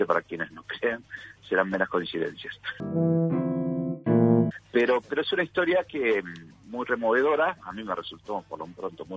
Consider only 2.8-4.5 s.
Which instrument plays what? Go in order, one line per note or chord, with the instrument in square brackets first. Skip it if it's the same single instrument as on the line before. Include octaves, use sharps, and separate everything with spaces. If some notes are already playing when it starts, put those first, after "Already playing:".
Already playing: [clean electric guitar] G2 D3 G3 A#3 E4
[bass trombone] E3
[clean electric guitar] E2 D3 F3 C4 E4
[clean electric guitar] F2 E3 A3 E4 [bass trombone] A#2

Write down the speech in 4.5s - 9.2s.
Pero, pero es una historia que mm, muy removedora, a mí me resultó por lo pronto muy